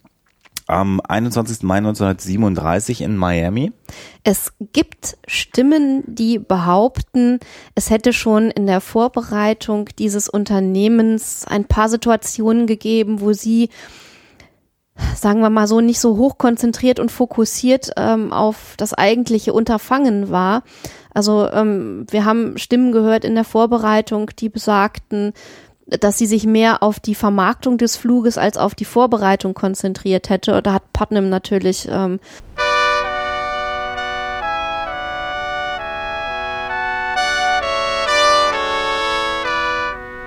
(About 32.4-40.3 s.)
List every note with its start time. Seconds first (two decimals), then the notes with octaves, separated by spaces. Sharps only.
32.58 B3 D4 F#4 B4 D5
33.04 D5 F#5
33.51 B3 F#4
33.95 D5 F#5
34.41 A3 C#4 E4 E5 G#5
34.87 D5 F#5
35.33 A3 D4 F#4
35.78 E5 G#5
36.24 B3 F#4
36.70 F#5 A5
37.15 A3 D4 F#4 D5 F#5
37.60 C#5 E5
38.06 G#3 D4 F#4 B4 D5
38.53 A4 C#5
38.98 B3 E4
39.44 B4 D5
39.90 B3 F#4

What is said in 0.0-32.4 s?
am 21. Mai 1937 in Miami. Es gibt Stimmen, die behaupten, es hätte schon in der Vorbereitung dieses Unternehmens ein paar Situationen gegeben, wo sie, sagen wir mal so, nicht so hoch konzentriert und fokussiert ähm, auf das eigentliche Unterfangen war. Also ähm, wir haben Stimmen gehört in der Vorbereitung, die besagten, dass sie sich mehr auf die Vermarktung des Fluges als auf die Vorbereitung konzentriert hätte. Und da hat Putnam natürlich ähm,